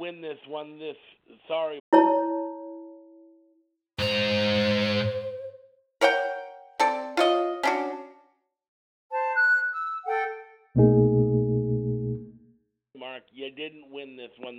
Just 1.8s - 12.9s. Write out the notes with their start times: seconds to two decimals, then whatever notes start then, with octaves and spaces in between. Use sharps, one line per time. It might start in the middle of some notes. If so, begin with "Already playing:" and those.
1.93 E4 C#5 A5
3.99 G#2 C5 A#5
6.01 A#4 C#5 F#5 G5
6.80 C4 A4 D5
7.17 F4 C#5 D#5
7.63 C#4 D4 F#4
9.11 C5 A5
9.35 F#6
9.71 E6
10.04 A4 F#5 G5
10.75 C2 B2 A3 A#3 D#4 G#4